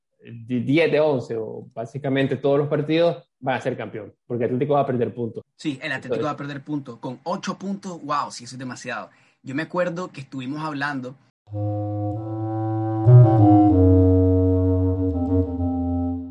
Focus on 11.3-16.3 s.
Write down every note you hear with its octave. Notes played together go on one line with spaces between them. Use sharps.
G#2
A2
B2
A2
G#2
F#2
F#2
F2
F#2
F2
F2